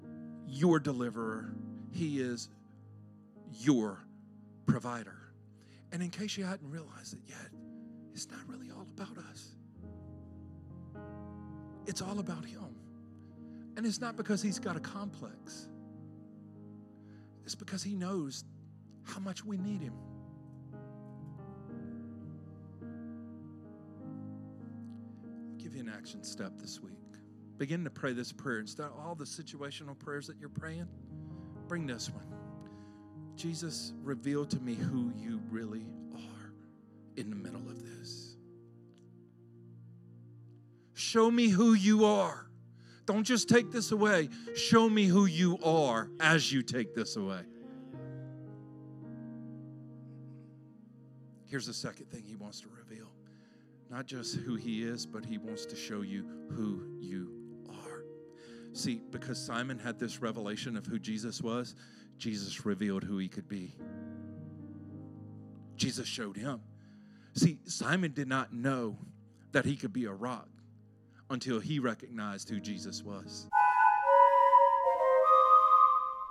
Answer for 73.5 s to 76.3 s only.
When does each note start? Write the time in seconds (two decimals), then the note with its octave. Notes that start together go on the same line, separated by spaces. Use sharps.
73.53 G#5 A5 B5 F#6
74.04 C#5 A#5 B5
74.84 C5 F5 A#5
74.98 C5 D#5 C6
75.22 C6 D6 D#6